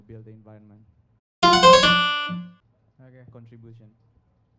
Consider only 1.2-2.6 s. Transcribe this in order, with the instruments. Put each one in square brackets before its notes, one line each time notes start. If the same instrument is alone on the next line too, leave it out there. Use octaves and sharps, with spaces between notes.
[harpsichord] F4
F#5
C5
C#5
D4